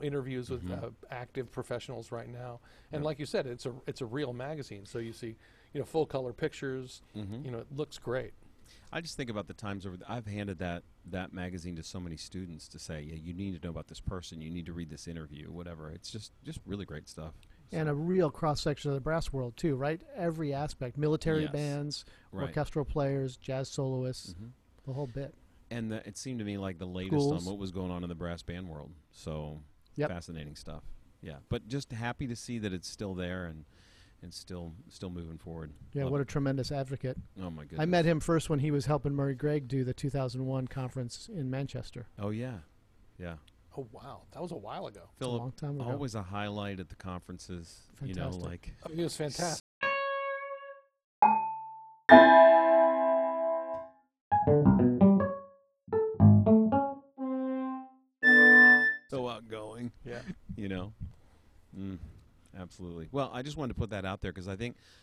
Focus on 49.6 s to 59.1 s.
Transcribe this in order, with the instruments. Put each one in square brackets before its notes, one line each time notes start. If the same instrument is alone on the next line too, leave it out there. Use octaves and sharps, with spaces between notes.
[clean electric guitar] C#5
[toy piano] A5
[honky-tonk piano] C4 E4 G#5 G6 A6
[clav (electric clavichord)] G#5
D3
C2
B2
G3
C#5
A4
G#1
A3
C#4
[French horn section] C4
[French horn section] D3 B3 [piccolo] A6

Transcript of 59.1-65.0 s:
so outgoing. yeah, you know mm, absolutely well i just wanted to put that out there because i think